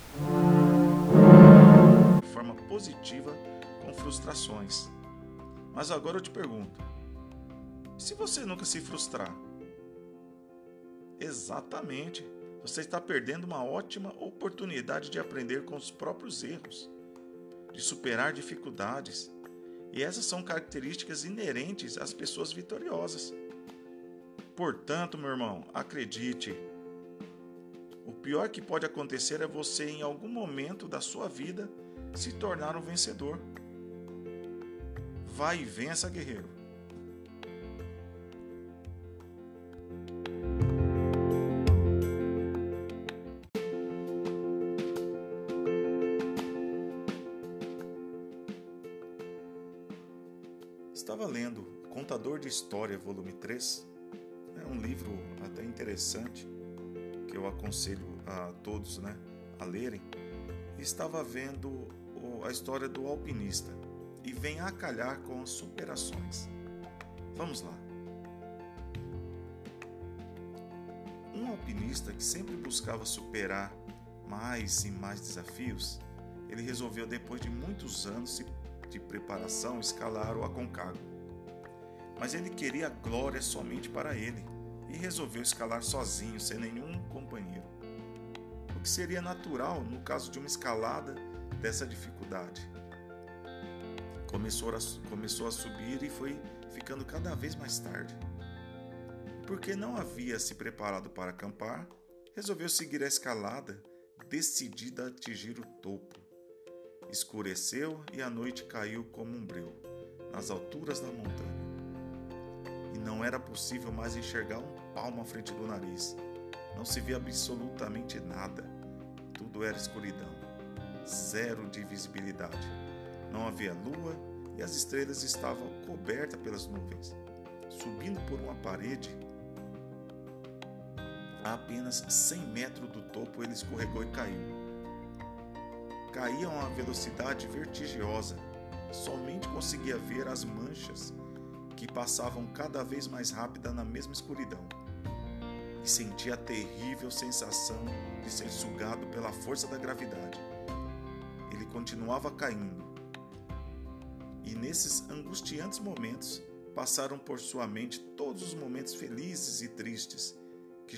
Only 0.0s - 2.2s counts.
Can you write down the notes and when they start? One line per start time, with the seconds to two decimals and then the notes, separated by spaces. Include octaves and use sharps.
0.16 D3 F3
1.08 D3 D#3 F3 F#3 G#3 A3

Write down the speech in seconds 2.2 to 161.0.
forma positiva com frustrações. Mas agora eu te pergunto: se você nunca se frustrar? Exatamente, você está perdendo uma ótima oportunidade de aprender com os próprios erros de superar dificuldades. E essas são características inerentes às pessoas vitoriosas. Portanto, meu irmão, acredite, o pior que pode acontecer é você, em algum momento da sua vida, se tornar um vencedor. Vai e vença, guerreiro. Contador de História, volume 3. É um livro até interessante que eu aconselho a todos né, a lerem. Estava vendo a história do alpinista e vem a calhar com as superações. Vamos lá. Um alpinista que sempre buscava superar mais e mais desafios, ele resolveu, depois de muitos anos de preparação, escalar o Aconcagua. Mas ele queria glória somente para ele e resolveu escalar sozinho, sem nenhum companheiro. O que seria natural no caso de uma escalada dessa dificuldade. Começou a, começou a subir e foi ficando cada vez mais tarde. Porque não havia se preparado para acampar, resolveu seguir a escalada, decidida a atingir o topo. Escureceu e a noite caiu como um breu, nas alturas da montanha. Não era possível mais enxergar um palmo à frente do nariz. Não se via absolutamente nada. Tudo era escuridão. Zero de visibilidade. Não havia lua e as estrelas estavam cobertas pelas nuvens. Subindo por uma parede, a apenas 100 metros do topo, ele escorregou e caiu. Caía a uma velocidade vertiginosa. Somente conseguia ver as manchas que passavam cada vez mais rápida na mesma escuridão. E sentia a terrível sensação de ser sugado pela força da gravidade. Ele continuava caindo. E nesses angustiantes momentos passaram por sua mente todos os momentos felizes e tristes que